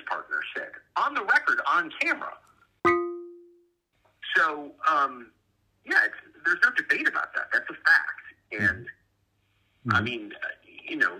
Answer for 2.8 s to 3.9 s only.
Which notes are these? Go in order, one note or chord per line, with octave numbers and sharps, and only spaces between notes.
F4 D#6 B6 C#7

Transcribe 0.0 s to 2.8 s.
partner said on the record, on camera.